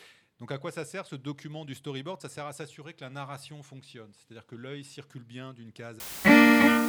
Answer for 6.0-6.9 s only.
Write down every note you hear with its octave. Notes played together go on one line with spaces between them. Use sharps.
A#3 D4